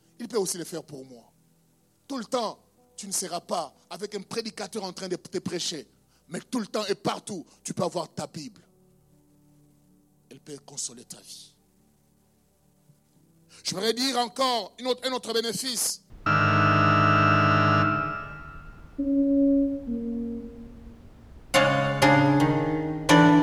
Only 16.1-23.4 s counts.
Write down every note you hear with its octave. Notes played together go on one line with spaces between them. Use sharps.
G#2 D3 D#3 E5 E6 F6
C#4
A#3
C#3 G#3 C#5 D5 F5 F#5
C#3 D4 G#4
D#3
D3 E3 D4 D5